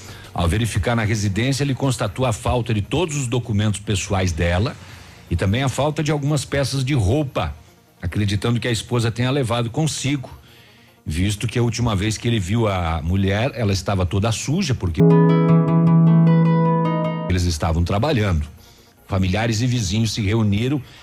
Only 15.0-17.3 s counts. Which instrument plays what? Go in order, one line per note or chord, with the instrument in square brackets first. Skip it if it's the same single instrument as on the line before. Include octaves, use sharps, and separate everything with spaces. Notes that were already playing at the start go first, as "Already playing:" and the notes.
Already playing: [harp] E3 G#3 C#4
B3
E4
E3
E3
E3
A3
B4
B4
B3
D#4
D#4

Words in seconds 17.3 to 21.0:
eles estavam trabalhando. Familiares e vizinhos se reuniram